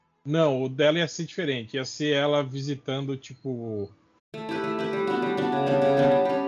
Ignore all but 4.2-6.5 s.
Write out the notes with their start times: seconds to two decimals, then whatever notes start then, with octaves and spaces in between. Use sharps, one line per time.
4.34 A3
4.49 E4 G4 B4
4.64 A3
4.79 E4 G4 B4
4.93 G3
5.07 B3 D4 F#4
5.22 G3
5.37 B3 D4 F#4
5.52 C#3
5.66 G3 B3 D4
5.82 C#3
5.97 G3 B3 D4
6.11 G3
6.25 C#4 G4